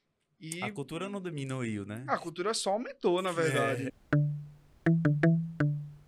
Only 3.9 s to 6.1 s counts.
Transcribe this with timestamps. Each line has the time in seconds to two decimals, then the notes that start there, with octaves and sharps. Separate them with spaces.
4.13 D3
4.86 E3
5.05 D3
5.23 E3
5.60 D3